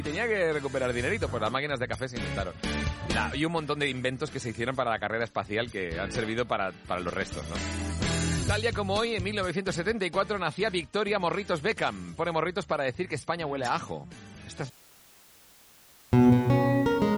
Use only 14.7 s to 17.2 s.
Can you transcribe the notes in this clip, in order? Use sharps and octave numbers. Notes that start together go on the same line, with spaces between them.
B2
B2
C#4
A#4
G#3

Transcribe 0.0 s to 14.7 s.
tenía que recuperar dinerito. Pues las máquinas de café se inventaron. La- y un montón de inventos que se hicieron para la carrera espacial que han servido para, los restos. Tal día como hoy, en 1974, nacía Victoria Morritos Beckham. Pone morritos para decir que España huele a ajo. Esta es